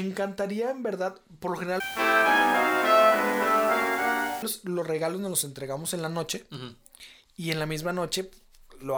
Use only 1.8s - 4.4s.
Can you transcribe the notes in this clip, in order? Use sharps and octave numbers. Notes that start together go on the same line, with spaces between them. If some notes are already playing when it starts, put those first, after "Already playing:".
Already playing: G5
A3 C4 E4 G4
G3 B3 D#4 G#5
C4 D#4 F#4 F5
A3 C4 F4 E5
G#3 B3 D4 B4
A3 D4 G4 E5
A#3 C#4 F#4 F5
A#3 D4 G4 F#5